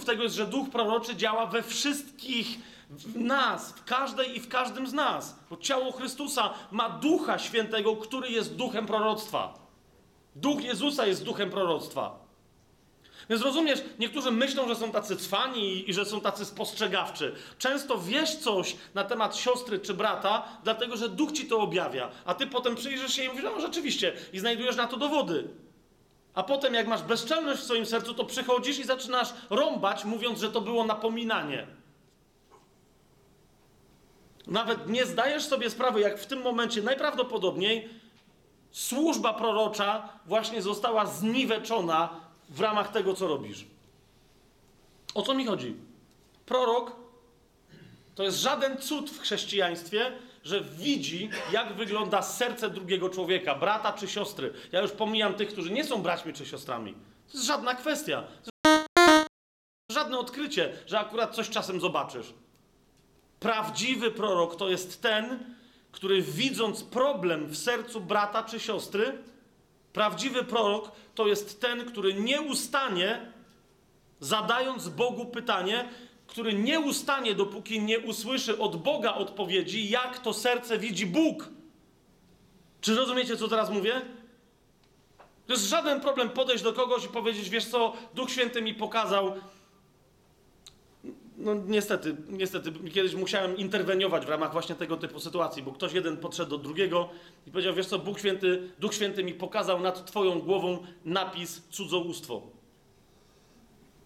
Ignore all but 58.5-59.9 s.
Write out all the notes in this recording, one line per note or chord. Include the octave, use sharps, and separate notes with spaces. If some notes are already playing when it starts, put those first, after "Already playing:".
D#4
F4
D#4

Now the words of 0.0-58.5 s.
tego jest, że duch proroczy działa we wszystkich w nas, w każdej i w każdym z nas. Bo ciało Chrystusa ma ducha świętego, który jest duchem proroctwa. Duch Jezusa jest duchem proroctwa. Więc rozumiesz, niektórzy myślą, że są tacy cwani i że są tacy spostrzegawczy. Często wiesz coś na temat siostry czy brata, dlatego że duch ci to objawia, a ty potem przyjrzysz się i mówisz, no rzeczywiście, i znajdujesz na to dowody. A potem, jak masz bezczelność w swoim sercu, to przychodzisz i zaczynasz rąbać, mówiąc, że to było napominanie. Nawet nie zdajesz sobie sprawy, jak w tym momencie najprawdopodobniej służba prorocza właśnie została zniweczona w ramach tego, co robisz. O co mi chodzi? Prorok to jest żaden cud w chrześcijaństwie, że widzi, jak wygląda serce drugiego człowieka, brata czy siostry. Ja już pomijam tych, którzy nie są braćmi czy siostrami. To jest żadna kwestia, to